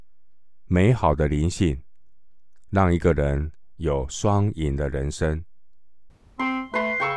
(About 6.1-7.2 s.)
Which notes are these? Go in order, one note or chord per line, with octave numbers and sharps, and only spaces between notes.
C4 C6
A3 B4 C6
C#3 G5 C#6 E6